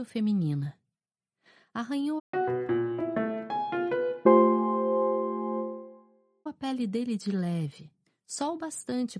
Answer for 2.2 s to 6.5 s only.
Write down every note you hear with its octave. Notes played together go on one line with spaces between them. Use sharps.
F#4
B2
A#2
E4
A3
G#5
F4
B4
A3 F4 G4 C5 G#5 C6